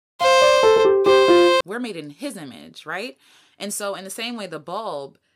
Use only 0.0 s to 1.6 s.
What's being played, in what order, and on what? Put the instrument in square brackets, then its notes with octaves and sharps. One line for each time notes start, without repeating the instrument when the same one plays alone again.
[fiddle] C5 [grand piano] F5
[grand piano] D5
A4
A4
G4
[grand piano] G4 [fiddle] C5
[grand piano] F4